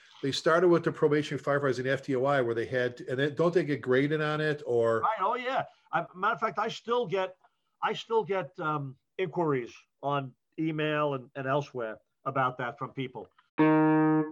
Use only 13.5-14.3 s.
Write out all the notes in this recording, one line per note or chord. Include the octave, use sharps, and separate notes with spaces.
D#3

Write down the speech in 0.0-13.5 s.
they started with the probation firefighters in FDNY where they had and then don't they get graded on it or? Right oh yeah. I, matter of fact I still get I still get um, inquiries on email and, and elsewhere about that from people.